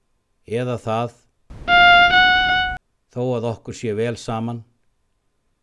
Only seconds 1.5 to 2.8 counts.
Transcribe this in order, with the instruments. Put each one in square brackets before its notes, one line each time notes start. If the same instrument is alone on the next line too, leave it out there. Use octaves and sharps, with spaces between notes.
[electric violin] F5
F#5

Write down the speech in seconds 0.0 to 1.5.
eða það